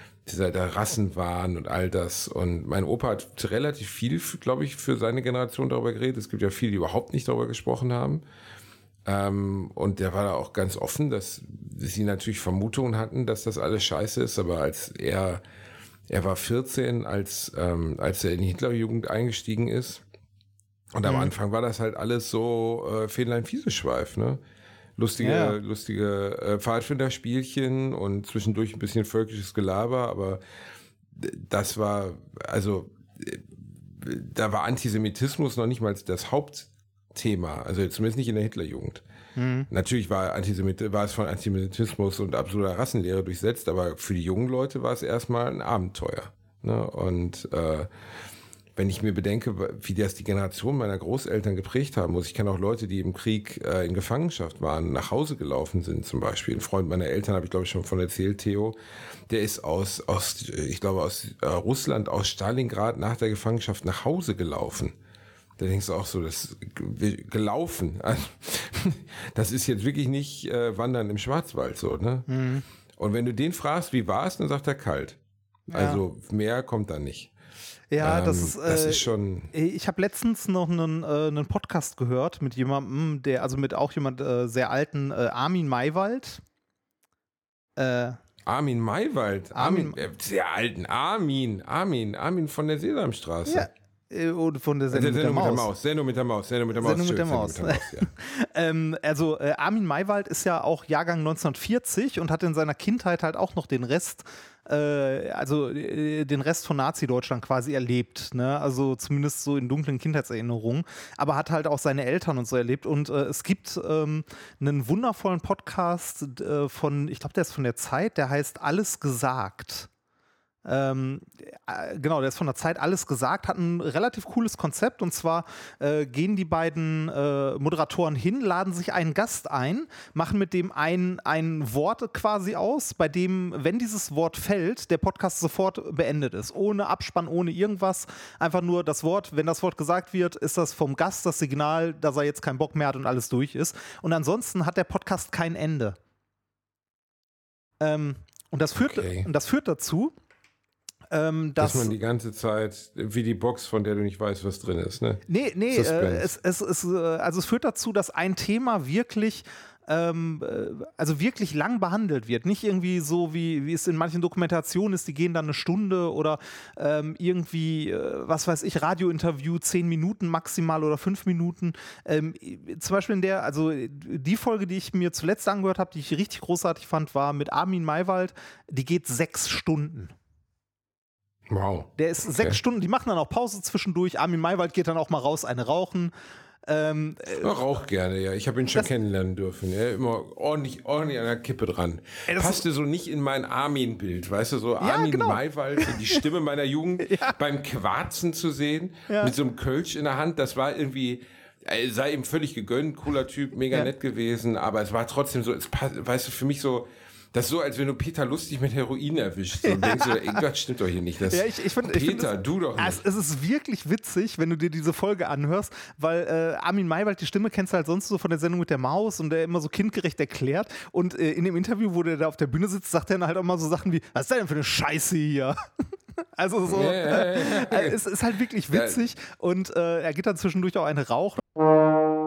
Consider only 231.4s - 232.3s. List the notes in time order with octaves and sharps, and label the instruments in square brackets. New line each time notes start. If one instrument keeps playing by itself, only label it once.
[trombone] D#3